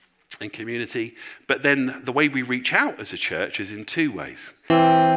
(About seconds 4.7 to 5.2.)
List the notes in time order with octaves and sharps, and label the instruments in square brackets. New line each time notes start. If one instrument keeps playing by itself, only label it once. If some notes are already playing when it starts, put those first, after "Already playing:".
Already playing: [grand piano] E3 [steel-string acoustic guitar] C4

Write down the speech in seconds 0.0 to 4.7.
and community. But then the way we reach out as a church is in two ways.